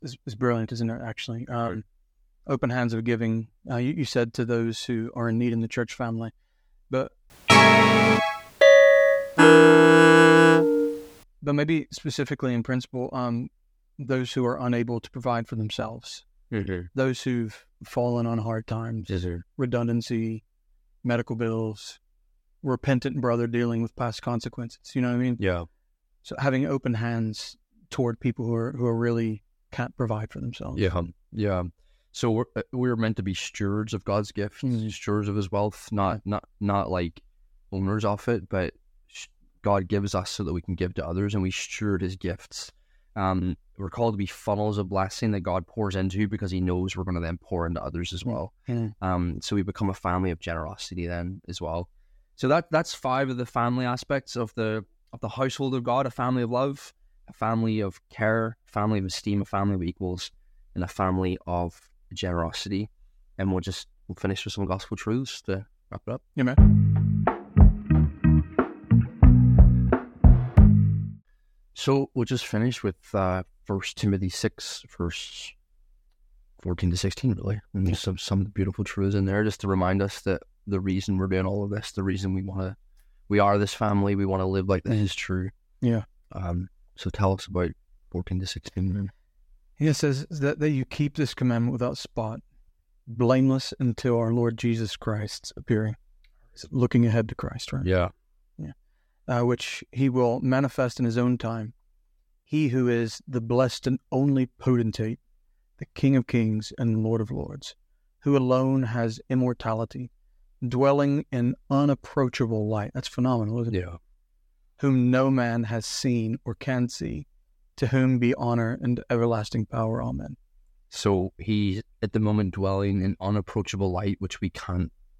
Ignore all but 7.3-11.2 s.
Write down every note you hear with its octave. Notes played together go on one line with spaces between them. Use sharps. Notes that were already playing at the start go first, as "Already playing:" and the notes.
G#2 C3 G3 A3 A#4 E5 G#5 C#6
C#5 D#5 B6
E3 D4 A#4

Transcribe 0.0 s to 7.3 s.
is, is brilliant, isn't it? Actually, um, open hands of giving. Uh, you, you said to those who are in need in the church family, but